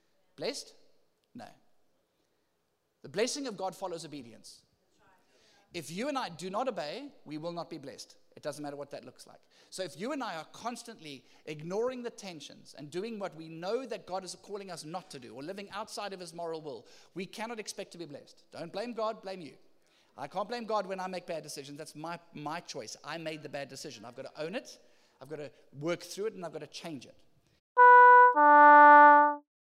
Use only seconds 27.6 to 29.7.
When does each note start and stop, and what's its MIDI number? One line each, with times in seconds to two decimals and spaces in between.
27.78 28.29 71
28.37 29.35 62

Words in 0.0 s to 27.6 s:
Blessed? No. The blessing of God follows obedience. If you and I do not obey, we will not be blessed. It doesn't matter what that looks like. So if you and I are constantly ignoring the tensions and doing what we know that God is calling us not to do or living outside of his moral will, we cannot expect to be blessed. Don't blame God, blame you. I can't blame God when I make bad decisions. That's my, my choice. I made the bad decision. I've got to own it, I've got to work through it, and I've got to change it.